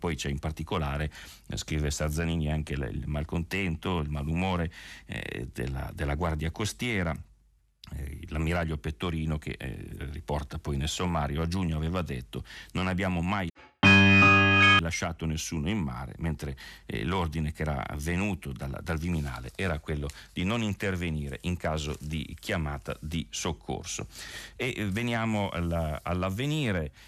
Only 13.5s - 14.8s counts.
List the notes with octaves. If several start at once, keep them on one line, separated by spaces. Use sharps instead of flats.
G2 G#6 D#7 G7
G2 D#6
G#6 C#7 G7